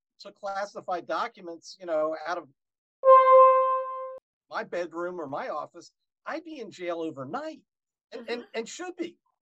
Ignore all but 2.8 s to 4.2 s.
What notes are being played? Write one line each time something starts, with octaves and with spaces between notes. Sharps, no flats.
C5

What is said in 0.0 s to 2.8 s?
took classified documents, you know, out of